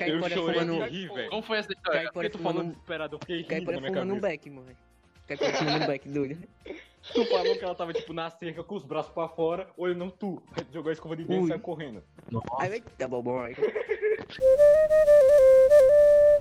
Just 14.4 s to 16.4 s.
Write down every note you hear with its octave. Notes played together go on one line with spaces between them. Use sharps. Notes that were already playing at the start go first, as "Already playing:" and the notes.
C5
D5
D#5
D#5
D5
C5
D5
C5
D5
C5
D5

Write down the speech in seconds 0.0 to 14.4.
cai- Eu chorei fumando- de rir, velho. Como foi essa história? Por Caipora que tu falou desesperado? Eu fiquei rindo Caipora na minha fumando um beck, velho. Caipora fumando um beck, doido. Tu falou que ela tava, tipo, na cerca com os braços pra fora, olhando tu. Jogou a escova de dentro e saiu correndo. Tá bom, bom. aí.